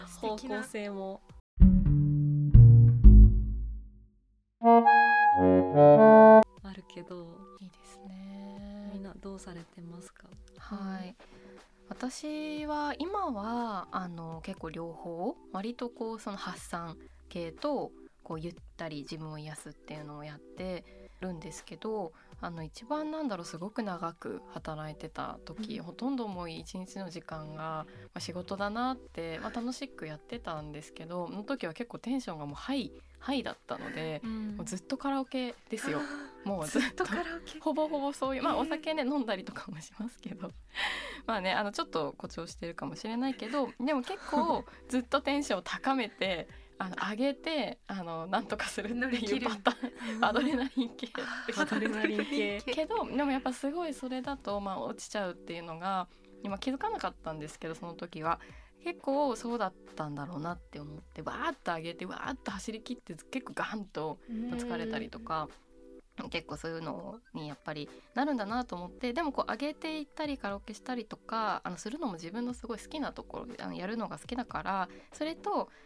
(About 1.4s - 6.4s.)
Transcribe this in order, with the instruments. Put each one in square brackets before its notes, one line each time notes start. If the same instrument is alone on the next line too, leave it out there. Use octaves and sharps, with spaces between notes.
[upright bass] D1 F#3
D3
A#2 C#3
G#1
[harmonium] A#3
G#5
F#2
D3
A3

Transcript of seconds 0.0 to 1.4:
方向性も